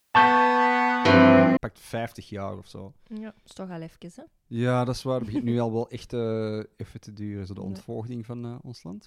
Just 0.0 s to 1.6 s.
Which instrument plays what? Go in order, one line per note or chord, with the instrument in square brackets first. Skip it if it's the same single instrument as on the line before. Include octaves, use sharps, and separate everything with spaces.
[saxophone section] B3 [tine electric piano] A5 C#6 G6
[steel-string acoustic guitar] G2 E3 [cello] F3 C4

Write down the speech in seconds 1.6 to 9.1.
Pakt 50 jaar of zo. Ja, is toch al even, hè? Ja, dat is waar. Het begint nu al wel echt eh, even te duren. Zo de Ja. ontvoogding van eh, ons land.